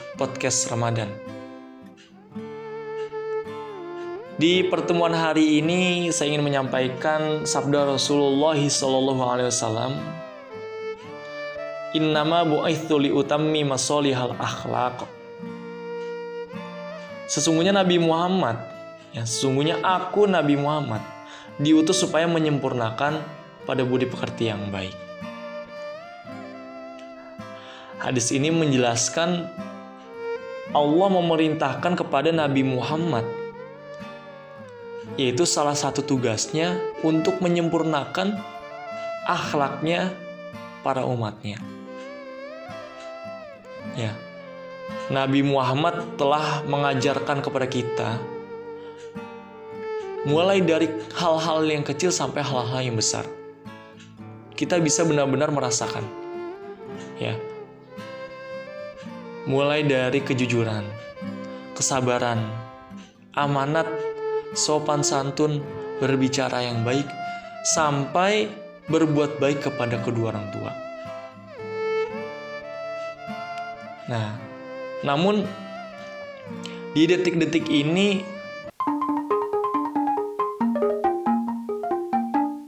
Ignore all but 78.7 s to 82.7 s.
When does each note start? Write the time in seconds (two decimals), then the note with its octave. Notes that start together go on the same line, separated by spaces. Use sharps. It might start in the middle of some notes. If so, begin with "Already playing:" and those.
78.80 C6
78.87 D4 A#5
79.01 C6
79.09 D4
79.17 A#5
79.31 G#4 C6
79.42 A#5
79.53 G#4 G#5
79.64 C6
79.74 D4 C6
79.85 A#5
79.95 D4 G#5
80.07 G#5
80.17 G#4 A#5
80.39 G#4 C6
80.60 A#3 A#5
80.75 D5
80.82 G#4
80.90 D#5
81.04 F4 G5
81.26 A#3 G#5
81.47 A#3 A#5
81.69 G#4
81.83 F5
81.91 F4 G5
82.13 A#3 G5
82.34 D4 G#5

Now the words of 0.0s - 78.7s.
podcast Ramadan. Di pertemuan hari ini saya ingin menyampaikan sabda Rasulullah Shallallahu Alaihi Wasallam. Innama bu'aithu li utammi masolihal akhlaq. Sesungguhnya Nabi Muhammad, ya sesungguhnya aku Nabi Muhammad diutus supaya menyempurnakan pada budi pekerti yang baik. Hadis ini menjelaskan Allah memerintahkan kepada Nabi Muhammad yaitu salah satu tugasnya untuk menyempurnakan akhlaknya para umatnya. Ya. Nabi Muhammad telah mengajarkan kepada kita mulai dari hal-hal yang kecil sampai hal-hal yang besar. Kita bisa benar-benar merasakan. Ya. Mulai dari kejujuran, kesabaran, amanat sopan santun, berbicara yang baik, sampai berbuat baik kepada kedua orang tua. Nah, namun di detik-detik ini,